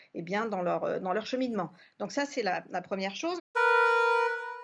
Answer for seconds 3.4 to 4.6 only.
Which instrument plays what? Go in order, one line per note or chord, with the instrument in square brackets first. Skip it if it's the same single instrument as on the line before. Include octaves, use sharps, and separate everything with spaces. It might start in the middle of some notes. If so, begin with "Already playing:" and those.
[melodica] A#4 B4